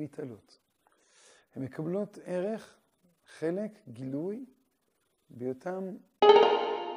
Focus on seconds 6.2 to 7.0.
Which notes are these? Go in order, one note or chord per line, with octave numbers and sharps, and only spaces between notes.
G#4
A4
A#4
F4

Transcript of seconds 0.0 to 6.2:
מתעלות. הן מקבלות ערך, חלק, גילוי, בהיותן